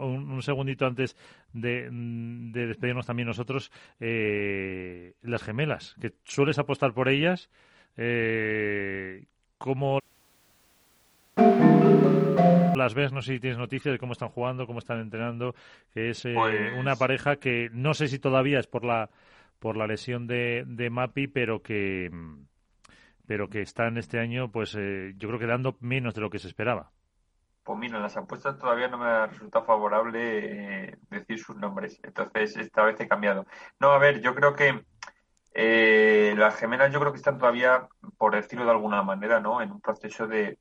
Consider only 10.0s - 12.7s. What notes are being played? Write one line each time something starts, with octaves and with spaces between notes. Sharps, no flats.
G3 A3 A#3 G4 A4 F5
D#3 F#3 A3 C4 D4 E4
G4 G#4
F#4 C#5
F3 C5 E5 F5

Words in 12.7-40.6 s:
las ves? No sé si tienes noticias de cómo están jugando, cómo están entrenando. Que es eh, Pues- una pareja que no sé si todavía es por la por la lesión de, de Mapi, pero que mm, pero que están este año, pues eh, yo creo que dando menos de lo que se esperaba. Pues mira, en las apuestas todavía no me ha resultado favorable eh, decir sus nombres. Entonces, esta vez he cambiado. No, a ver, yo creo que Eh, las gemelas yo creo que están todavía, por decirlo de alguna manera, ¿no? en un proceso de,